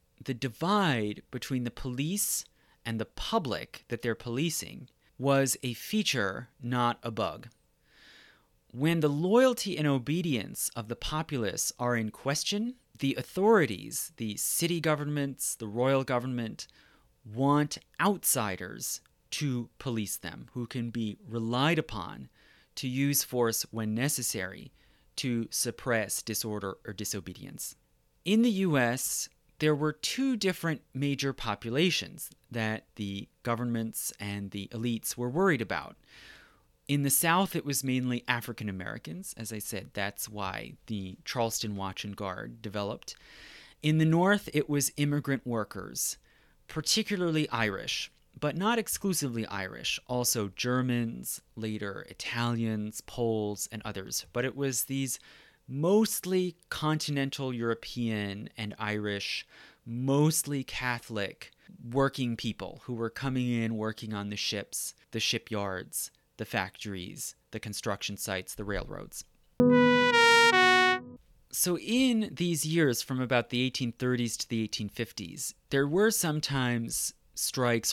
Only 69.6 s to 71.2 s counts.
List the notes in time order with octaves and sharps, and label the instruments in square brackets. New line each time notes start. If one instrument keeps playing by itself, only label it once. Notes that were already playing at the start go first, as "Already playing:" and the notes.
Already playing: [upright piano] B3
[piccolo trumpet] B4
A#4
F#4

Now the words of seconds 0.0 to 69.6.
the divide between the police and the public that they're policing was a feature, not a bug. When the loyalty and obedience of the populace are in question, the authorities, the city governments, the royal government, want outsiders to police them, who can be relied upon to use force when necessary to suppress disorder or disobedience. In the US, there were two different major populations that the governments and the elites were worried about. In the South, it was mainly African Americans. As I said, that's why the Charleston Watch and Guard developed. In the North, it was immigrant workers, particularly Irish, but not exclusively Irish, also Germans, later Italians, Poles, and others. But it was these mostly continental European and Irish, mostly Catholic working people who were coming in working on the ships, the shipyards, the factories, the construction sites, the railroads.